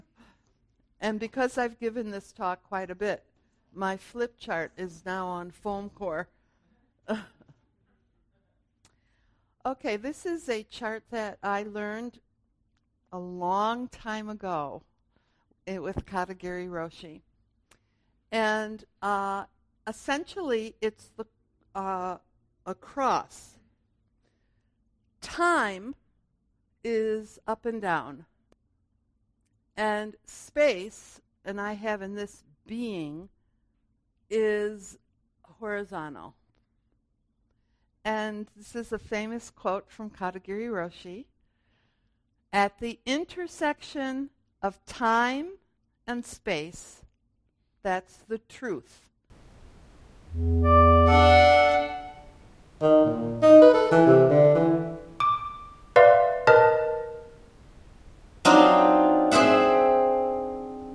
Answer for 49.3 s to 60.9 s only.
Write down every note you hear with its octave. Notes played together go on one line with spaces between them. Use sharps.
E2
D5
D4 A4 F#5
D#3
A#2
D#4
B4
A4
E3
C3
D3
E3
D6
B4 D5 E5 F5 C6
A#4 B4 D#5 A5 F6
F#3 C4 D4 D#4 F4
C4 G#4 C5 E5 F#5